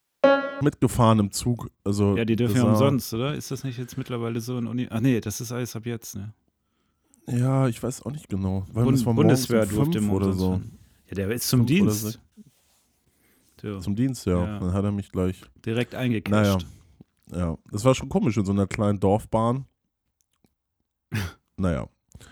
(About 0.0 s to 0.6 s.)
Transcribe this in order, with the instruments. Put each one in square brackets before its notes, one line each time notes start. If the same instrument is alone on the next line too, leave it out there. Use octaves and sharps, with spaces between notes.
[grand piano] C#4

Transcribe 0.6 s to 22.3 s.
mitgefahren im Zug. Also, Ja, die dürfen ja umsonst, oder? Ist das nicht jetzt mittlerweile so in Uni? Ach nee, das ist alles ab jetzt, ne? Ja, ich weiß auch nicht genau. Weil Bund das war Bundeswehr durfte im oder so. Ja, der ist zum Fünf Dienst. So, Zum Dienst, ja. Ja. Dann hat er mich gleich. direkt Naja, eingecasht. ja. Das war schon komisch in so einer kleinen Dorfbahn. naja.